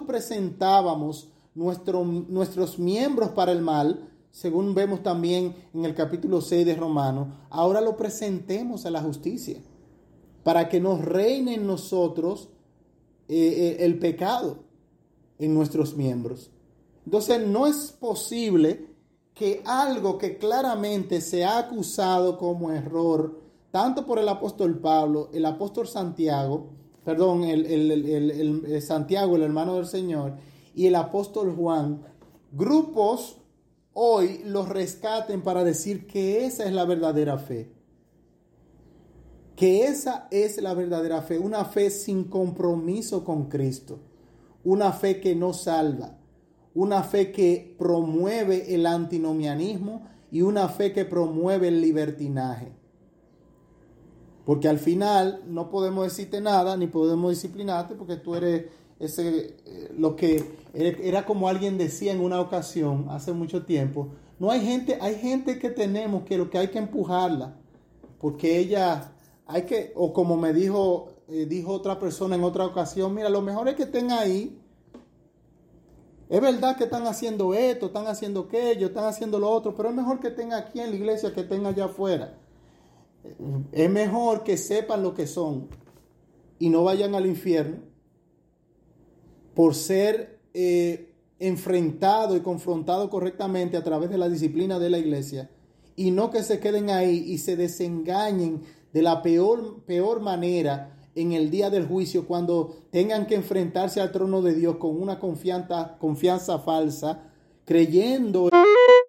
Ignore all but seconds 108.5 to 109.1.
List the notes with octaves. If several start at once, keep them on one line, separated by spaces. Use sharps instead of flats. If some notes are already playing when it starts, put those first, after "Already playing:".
F4
G#4
B4
B4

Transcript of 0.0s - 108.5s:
presentábamos, nuestros miembros para el mal, según vemos también en el capítulo 6 de Romanos, ahora lo presentemos a la justicia, para que nos reine en nosotros eh, eh, el pecado en nuestros miembros. Entonces no es posible que algo que claramente se ha acusado como error, tanto por el apóstol Pablo, el apóstol Santiago, perdón, el, Santiago, el hermano del Señor, y el apóstol Juan, grupos hoy los rescaten para decir que esa es la verdadera fe. Que esa es la verdadera fe, una fe sin compromiso con Cristo, una fe que no salva, una fe que promueve el antinomianismo y una fe que promueve el libertinaje. Porque al final no podemos decirte nada ni podemos disciplinarte porque tú eres ese eh, lo que era como alguien decía en una ocasión hace mucho tiempo, no hay gente, hay gente que tenemos que lo que hay que empujarla porque ella hay que o como me dijo eh, dijo otra persona en otra ocasión, mira, lo mejor es que estén ahí es verdad que están haciendo esto, están haciendo aquello, están haciendo lo otro, pero es mejor que estén aquí en la iglesia que estén allá afuera. Es mejor que sepan lo que son y no vayan al infierno por ser eh, enfrentado y confrontado correctamente a través de la disciplina de la iglesia y no que se queden ahí y se desengañen de la peor, peor manera en el día del juicio cuando tengan que enfrentarse al trono de Dios con una confianza, confianza falsa, creyendo